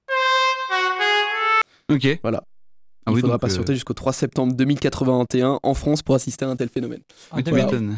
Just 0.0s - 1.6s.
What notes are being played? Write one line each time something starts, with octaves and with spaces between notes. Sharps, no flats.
C5
F#4
G#4
A4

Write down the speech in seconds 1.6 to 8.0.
Ok. Voilà. Ah il oui, faudra donc, euh, patienter jusqu'au 3 septembre 2081 en France pour assister à un tel phénomène. En Mais tu 2000, m'étonnes.